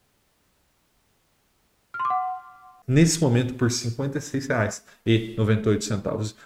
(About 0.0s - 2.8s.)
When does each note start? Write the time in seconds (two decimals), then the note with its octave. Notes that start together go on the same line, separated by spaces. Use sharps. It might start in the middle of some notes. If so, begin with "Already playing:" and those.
1.94 F6
2.00 C6
2.05 D6
2.10 F#5